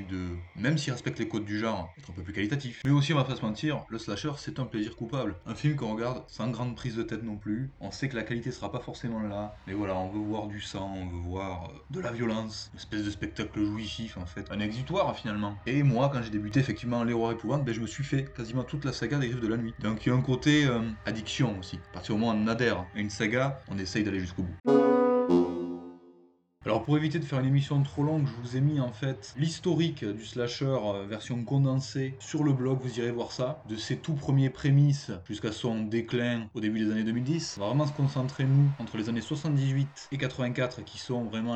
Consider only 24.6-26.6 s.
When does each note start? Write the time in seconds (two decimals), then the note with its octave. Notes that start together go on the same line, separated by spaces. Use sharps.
24.66 C#3 B3
25.29 F2